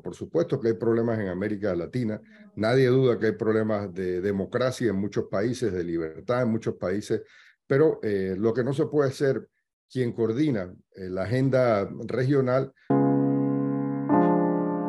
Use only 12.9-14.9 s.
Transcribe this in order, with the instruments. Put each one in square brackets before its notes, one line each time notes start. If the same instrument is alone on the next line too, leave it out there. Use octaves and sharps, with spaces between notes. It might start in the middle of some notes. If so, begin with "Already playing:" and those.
Already playing: [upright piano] C#3 G#3 B3 F4
F3 G#3 D4